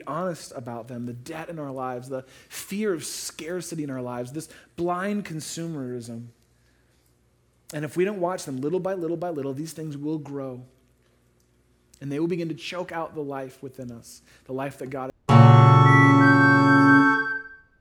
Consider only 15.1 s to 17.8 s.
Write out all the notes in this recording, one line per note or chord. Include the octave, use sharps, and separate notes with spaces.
A#2 C#3 F#3 A4 C#6
B6
G6